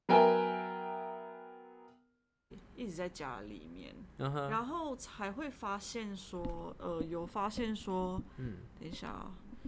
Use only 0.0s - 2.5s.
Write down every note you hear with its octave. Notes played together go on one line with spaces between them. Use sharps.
F#3 B3 A#4 E5 G5 G#5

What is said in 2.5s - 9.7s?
一直在家里面，然后才会发现说，呃，有发现说，嗯，等一下啊。